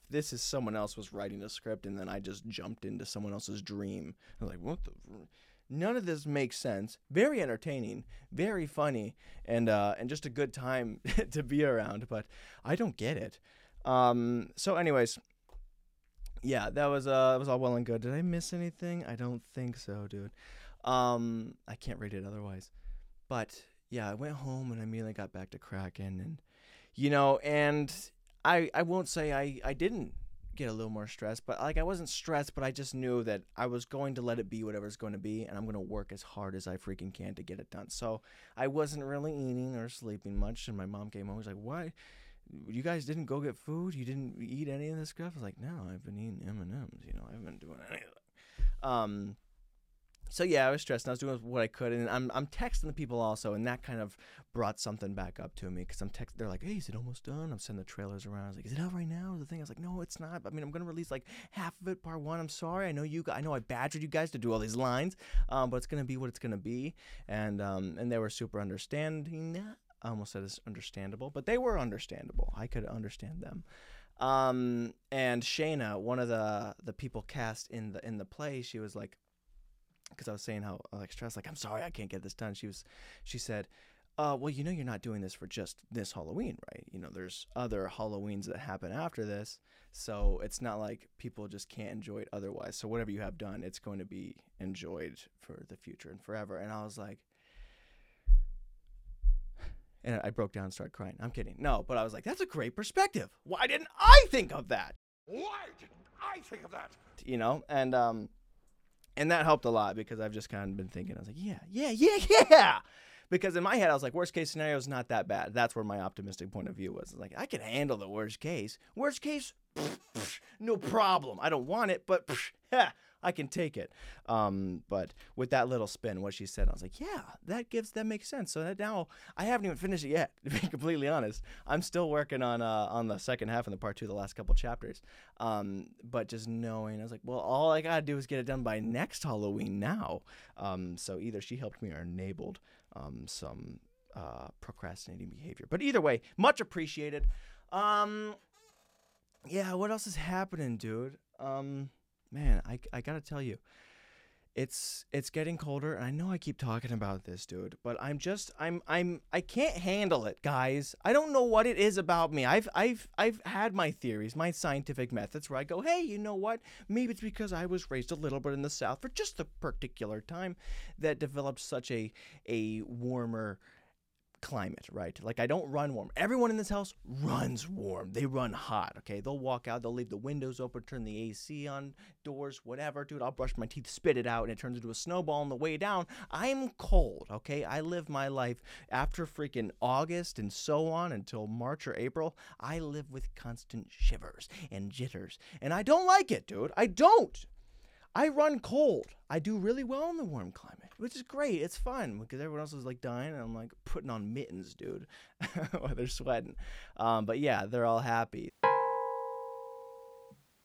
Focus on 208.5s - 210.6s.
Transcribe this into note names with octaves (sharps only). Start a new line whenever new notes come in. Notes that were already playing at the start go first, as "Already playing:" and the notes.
A#4 C5 G#5 B5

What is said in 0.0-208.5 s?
This is someone else was writing a script and then i just jumped into someone else's dream. I'm like what the none of this makes sense. Very entertaining very funny and uh and just a good time to be around but i don't get it. Um so anyways yeah that was uh that was all well and good. Did i miss anything? I don't think so dude. Um i can't rate it otherwise but yeah, I went home and I immediately got back to Kraken and you know, and I I won't say I I didn't get a little more stressed, but like I wasn't stressed, but I just knew that I was going to let it be whatever it's going to be, and I'm going to work as hard as I freaking can to get it done. So I wasn't really eating or sleeping much, and my mom came home. And was like, "Why? You guys didn't go get food? You didn't eat any of this stuff?" I was like, "No, I've been eating M and M's. You know, I haven't been doing any anything." Um, so yeah, I was stressed. And I was doing what I could, and I'm I'm texting the people also, and that kind of brought something back up to me because I'm text. They're like, "Hey, is it almost done?" I'm sending the trailers around. I was like, "Is it out right now?" The thing I was like, "No, it's not." I mean, I'm gonna release like half of it, part one. I'm sorry. I know you. I know I badgered you guys to do all these lines, um, but it's gonna be what it's gonna be, and um, and they were super understanding. I almost said it's understandable, but they were understandable. I could understand them. Um, and Shayna, one of the the people cast in the in the play, she was like because I was saying how like stressed, like I'm sorry I can't get this done. She was, she said, uh, well, you know, you're not doing this for just this Halloween, right? You know, there's other Halloweens that happen after this. So it's not like people just can't enjoy it otherwise. So whatever you have done, it's going to be enjoyed for the future and forever. And I was like, and I broke down and started crying. I'm kidding. No, but I was like, that's a great perspective. Why didn't I think of that? Why didn't I think of that? You know, and um, and that helped a lot because I've just kind of been thinking. I was like, yeah, yeah, yeah, yeah. Because in my head, I was like, worst case scenario is not that bad. That's where my optimistic point of view was. Like, I can handle the worst case. Worst case, no problem. I don't want it, but yeah, I can take it. Um, but with that little spin, what she said, I was like, yeah, that gives that makes sense. So that now I haven't even finished it yet. To be completely honest, I'm still working on uh, on the second half and the part two, the last couple chapters. Um, but just knowing, I was like, well, all I gotta do is get it done by next Halloween now. Um, so either she helped me or enabled um, some uh, procrastinating behavior. But either way, much appreciated. Um, yeah, what else is happening, dude? Um, man, I, I gotta tell you, it's it's getting colder, and I know I keep talking about this, dude, but I'm just I'm I'm I can't handle it, guys. I don't know what it is about me. I've I've I've had my theories, my scientific methods, where I go, hey, you know what? Maybe it's because I was raised a little bit in the South for just a particular time that developed such a a warmer climate, right? Like I don't run warm. Everyone in this house runs warm. They run hot, okay? They'll walk out, they'll leave the windows open, turn the AC on, doors, whatever. Dude, I'll brush my teeth, spit it out, and it turns into a snowball on the way down. I'm cold, okay? I live my life after freaking August and so on until March or April. I live with constant shivers and jitters, and I don't like it, dude. I don't. I run cold. I do really well in the warm climate, which is great. It's fun because everyone else is like dying, and I'm like putting on mittens, dude, while they're sweating. Um, but yeah, they're all happy.